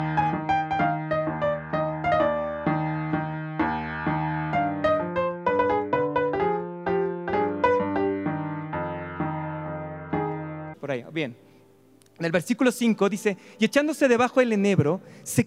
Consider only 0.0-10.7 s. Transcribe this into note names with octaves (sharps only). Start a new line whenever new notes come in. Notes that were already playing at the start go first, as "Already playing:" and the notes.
Already playing: D#2 D#3
G#5
D#3
G5
G5
D#3 F5
D#5
D#2
D5
D#3 D#5
F5
D#5
D#2 D5
D#3
D#3
D#2
D#3
G2 F5
D#5
F3
C5
G2 B4
B4
G#4
D3 B4
B4
G4
F3 G#4
F3 G4
G4
G2 G#4
B4
G2
G4
D#3
F2
D#3
F2
D#3 G#4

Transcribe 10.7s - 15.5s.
por ahí. Bien. En el versículo 5 dice, y echándose debajo del enebro, se